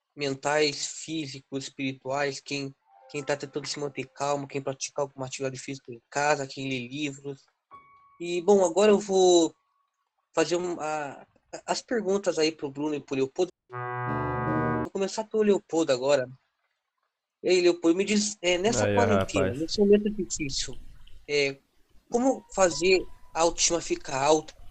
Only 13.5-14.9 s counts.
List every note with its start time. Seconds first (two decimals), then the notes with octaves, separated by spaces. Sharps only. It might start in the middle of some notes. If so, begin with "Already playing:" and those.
13.72 B2
14.07 D2
14.46 D#2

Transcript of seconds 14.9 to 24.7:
Vou começar pelo Leopoldo agora. E aí, Leopoldo, me diz, é, nessa aí, quarentena, rapaz. nesse momento difícil, é, como fazer a autoestima ficar alta?